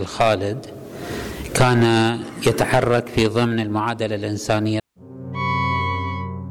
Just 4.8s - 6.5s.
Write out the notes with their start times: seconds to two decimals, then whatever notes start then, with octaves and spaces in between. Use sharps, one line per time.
4.99 F#2 C3
5.36 B5 C#6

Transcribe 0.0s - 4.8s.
الخالد كان يتحرك في ضمن المعادلة الإنسانية